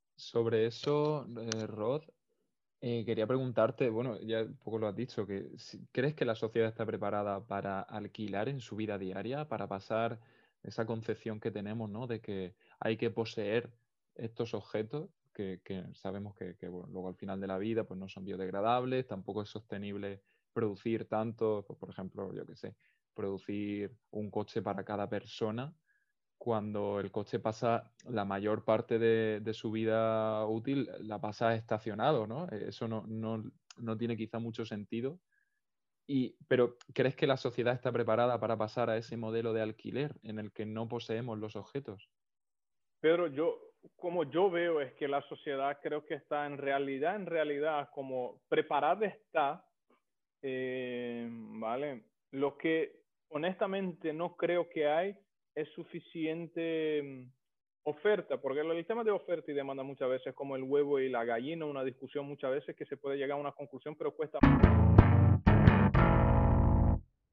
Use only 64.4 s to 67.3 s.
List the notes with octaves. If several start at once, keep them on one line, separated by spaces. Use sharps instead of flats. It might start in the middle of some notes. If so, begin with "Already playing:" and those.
F#1 D2 B3 C#4
E2 A2
F#2 A#2 D3
D1 G#2 D3
C#2 G2 F#3 A3
E1 A1